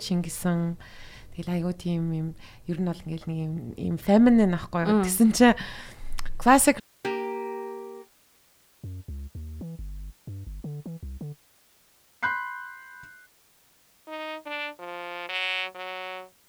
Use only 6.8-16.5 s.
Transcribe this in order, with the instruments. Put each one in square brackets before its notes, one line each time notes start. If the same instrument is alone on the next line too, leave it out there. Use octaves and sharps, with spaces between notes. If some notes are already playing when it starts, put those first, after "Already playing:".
[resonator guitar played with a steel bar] A#3 G4
[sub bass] F#2
C#2
D#2
E3
G1
G2
G1
D3
E3
C2
D3
[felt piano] B5 C6 F#6 G6 C7
[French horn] D#4
D4
F3
F#3
F#3